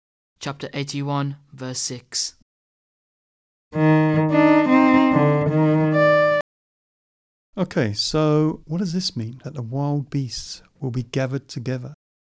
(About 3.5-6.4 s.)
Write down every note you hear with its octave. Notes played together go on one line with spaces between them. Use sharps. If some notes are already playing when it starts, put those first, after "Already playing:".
D#3
D4 D#4
C4 D#4
D3
D#3
D5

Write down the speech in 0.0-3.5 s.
chapter 81, verse 6.